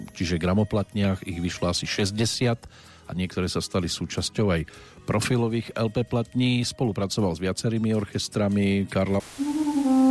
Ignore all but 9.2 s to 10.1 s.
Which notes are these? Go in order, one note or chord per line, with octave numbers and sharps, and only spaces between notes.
C#4
D4
D#4
D4
C#4
C4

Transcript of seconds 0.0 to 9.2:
čiže gramoplatniach, ich vyšlo asi 60 a niektoré sa stali súčasťou aj profilových LP platní. Spolupracoval s viacerými orchestrami Karla